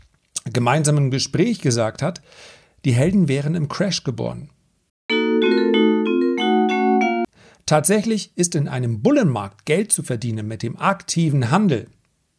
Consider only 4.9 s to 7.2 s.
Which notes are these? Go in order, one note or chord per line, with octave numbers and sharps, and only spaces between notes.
A#3 D#4 F#4 A4
A3 C4 F4 F#4
A#4
A4
A3 D#4 F#4
C4 F4
A#4
A3 D#4 F#4 F#5
A3 C#4 F#4 F#5
A#3 F4 F5